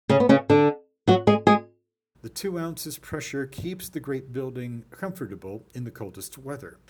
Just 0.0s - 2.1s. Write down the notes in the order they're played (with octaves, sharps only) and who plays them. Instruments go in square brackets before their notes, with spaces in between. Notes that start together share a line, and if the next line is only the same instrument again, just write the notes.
[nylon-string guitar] C#3 C#4
B3
C#3 C#4
D3 D4
F#3 F#4
G#3 G#4
G#3 G#4